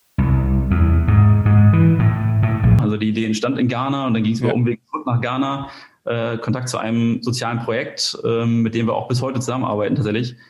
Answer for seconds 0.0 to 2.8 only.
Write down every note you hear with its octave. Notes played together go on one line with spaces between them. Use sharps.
C2
E2
G#2
G#2
E3
A2
A2
A#1